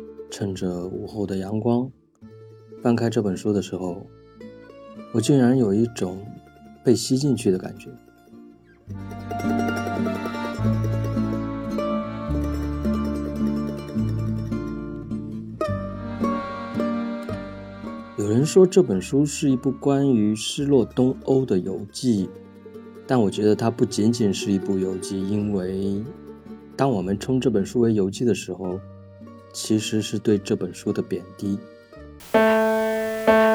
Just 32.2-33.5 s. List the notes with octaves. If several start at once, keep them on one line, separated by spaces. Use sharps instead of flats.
A3
A3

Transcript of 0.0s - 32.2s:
趁着午后的阳光，翻开这本书的时候，我竟然有一种被吸进去的感觉。有人说这本书是一部关于失落东欧的游记，但我觉得它不仅仅是一部游记，因为。当我们称这本书为游记的时候，其实是对这本书的贬低，